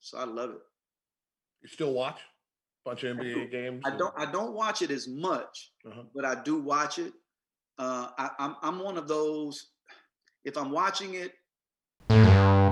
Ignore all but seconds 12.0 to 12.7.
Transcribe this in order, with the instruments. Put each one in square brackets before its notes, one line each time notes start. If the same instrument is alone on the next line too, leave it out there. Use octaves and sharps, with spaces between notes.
[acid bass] A2
F#2
G2